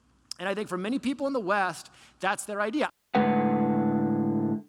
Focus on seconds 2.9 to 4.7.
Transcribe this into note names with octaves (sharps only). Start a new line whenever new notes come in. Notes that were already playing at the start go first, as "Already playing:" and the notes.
A2 D3 G#3 B4 F#5